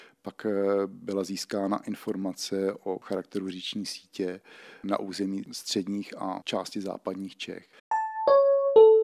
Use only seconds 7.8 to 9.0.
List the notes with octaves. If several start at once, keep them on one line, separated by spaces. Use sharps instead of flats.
A5
C#5
A4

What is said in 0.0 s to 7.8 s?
pak eh, byla získána informace o charakteru říční sítě na území středních a části západních Čech.